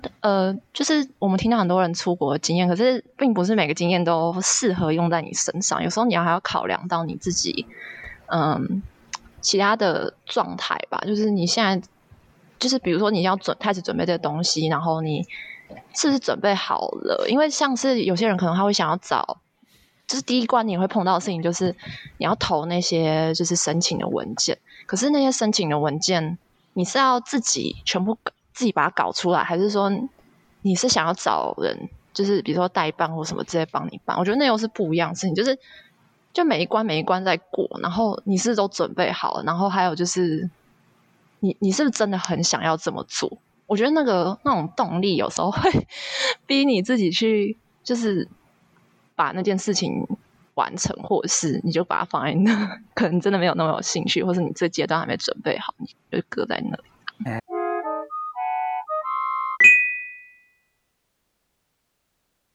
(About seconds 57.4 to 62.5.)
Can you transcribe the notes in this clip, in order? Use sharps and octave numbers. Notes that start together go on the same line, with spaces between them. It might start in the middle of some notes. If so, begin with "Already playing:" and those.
F4 G#4 F5 F#5
D#4 A4 D5
D#6
F#5 G#5 A5 B5
D#5 D#6
C6 C#6 D#6 E6
B6 D#7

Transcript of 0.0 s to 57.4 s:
呃，就是我们听到很多人出国的经验，可是并不是每个经验都适合用在你身上。有时候你要还要考量到你自己，嗯，其他的状态吧。就是你现在，就是比如说你要准开始准备这个东西，然后你是不是准备好了？因为像是有些人可能他会想要找。就是第一关你会碰到的事情，就是你要投那些就是申请的文件。可是那些申请的文件，你是要自己全部自己把它搞出来，还是说你是想要找人，就是比如说代办或什么直接帮你办？我觉得那又是不一样的事情。就是就每一关每一关在过，然后你是都准备好了，然后还有就是你你是不是真的很想要这么做？我觉得那个那种动力有时候会逼你自己去，就是。把那件事情完成，或者是你就把它放在那， 可能真的没有那么有兴趣，或是你这阶段还没准备好，你就搁在那里。